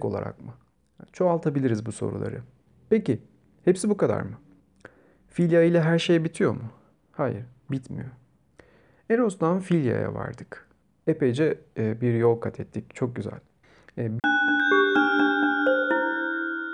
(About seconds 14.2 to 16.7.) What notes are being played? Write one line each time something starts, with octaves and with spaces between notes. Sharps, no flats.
D4 F#6
D4
G6
G4
D4 F6
D4
D4
C5
E4